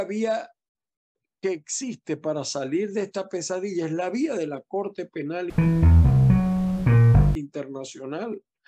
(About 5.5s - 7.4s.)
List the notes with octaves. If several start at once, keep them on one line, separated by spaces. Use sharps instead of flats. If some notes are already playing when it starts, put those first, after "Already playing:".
E3
E2
C2
F#3
A#2
G1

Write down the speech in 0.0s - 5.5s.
vía que existe para salir de esta pesadilla es la vía de la Corte Penal